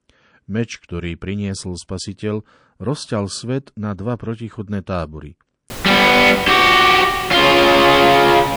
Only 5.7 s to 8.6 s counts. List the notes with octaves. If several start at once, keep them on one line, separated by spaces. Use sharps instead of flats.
G3 B3
F#4 G4
C#3 F4